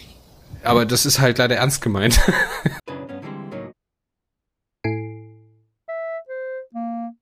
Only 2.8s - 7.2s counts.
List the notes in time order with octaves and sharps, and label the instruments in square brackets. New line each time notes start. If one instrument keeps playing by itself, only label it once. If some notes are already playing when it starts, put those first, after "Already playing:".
[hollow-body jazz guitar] B1 F#2 C#3 D4 E4 B4
G2 B3 C#4
D3 E3 G3 G#3 C4
C#2 A2 F#3 A#3 D#4
[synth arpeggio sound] A2 E4 A4 G#5 C7 D7
[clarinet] E5
C5
A#3